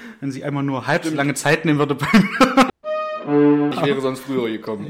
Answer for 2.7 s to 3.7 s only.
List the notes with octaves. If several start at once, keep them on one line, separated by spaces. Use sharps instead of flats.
D#5
D3